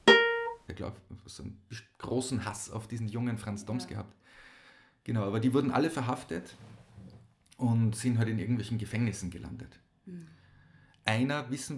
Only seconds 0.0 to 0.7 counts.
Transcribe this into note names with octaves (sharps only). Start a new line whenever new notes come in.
A#4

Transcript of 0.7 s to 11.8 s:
er, glaube ich, so einen großen Hass auf diesen jungen Franz Doms ja. gehabt. Genau, aber die wurden alle verhaftet und sind halt in irgendwelchen Gefängnissen gelandet. Einer, wissen